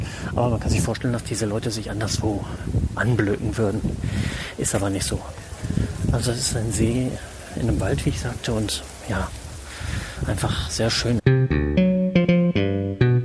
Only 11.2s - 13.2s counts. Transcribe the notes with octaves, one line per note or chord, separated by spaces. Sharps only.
C3
D2
F#3
F3
F3
G2
B2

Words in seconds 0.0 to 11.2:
aber man kann sich vorstellen, dass diese Leute sich anderswo anblöken würden. Ist aber nicht so. Also es ist ein See in einem Wald, wie ich sagte, und ja, einfach sehr schön.